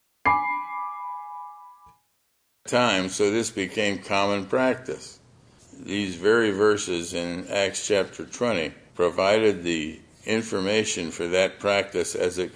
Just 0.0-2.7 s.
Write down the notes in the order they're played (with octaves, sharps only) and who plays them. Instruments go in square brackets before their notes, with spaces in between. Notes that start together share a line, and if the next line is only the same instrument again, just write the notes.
[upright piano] G#5 B5 D6 C7